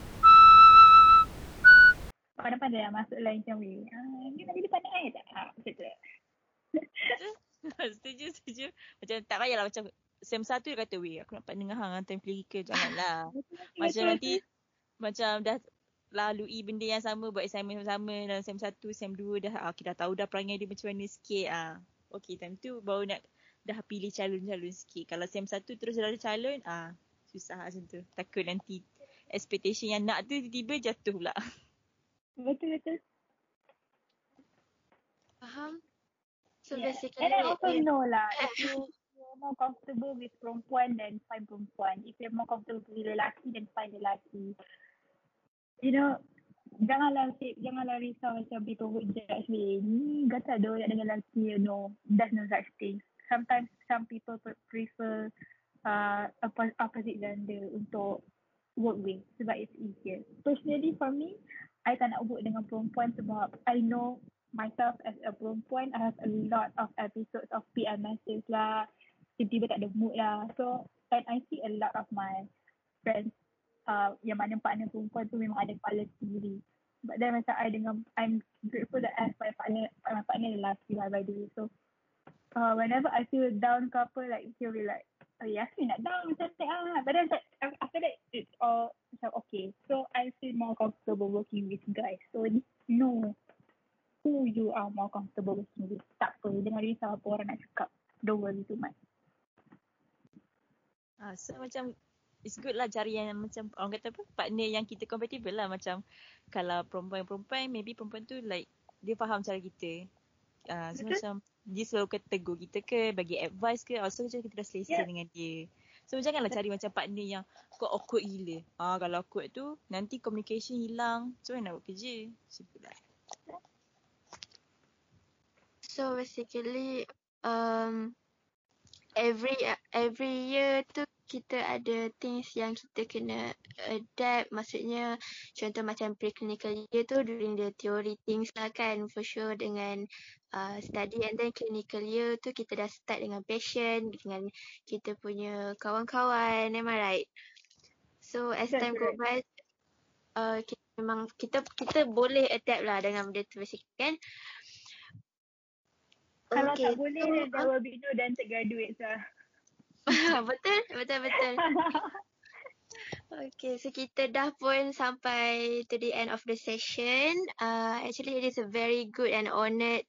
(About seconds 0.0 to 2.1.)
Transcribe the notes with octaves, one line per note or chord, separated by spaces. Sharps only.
E6
F#6